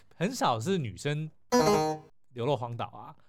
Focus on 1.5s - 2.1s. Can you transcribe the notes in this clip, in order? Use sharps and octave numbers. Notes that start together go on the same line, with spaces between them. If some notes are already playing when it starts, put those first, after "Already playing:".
B3
D#3
G#3
D#3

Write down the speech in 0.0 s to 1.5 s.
很少是女生